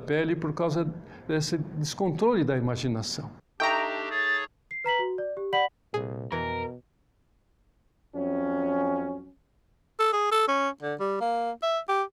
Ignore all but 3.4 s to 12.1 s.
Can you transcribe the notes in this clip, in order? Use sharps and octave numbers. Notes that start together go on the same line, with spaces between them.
A3 D4 D#4 G4 G5 A#5 C#6
G#4 C#5 A6
C7
B4 A#5 B6 F#7
F#4
D5
G4
D5 F#5 B5 B6 F#7
C2 A#2 G#4
F2 B2 E3 A#4
F2 F#3 C#4
A4
G#4
A4
C#4
D3
G3
A#3
E5
G4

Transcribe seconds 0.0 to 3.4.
pele por causa desse descontrole da imaginação.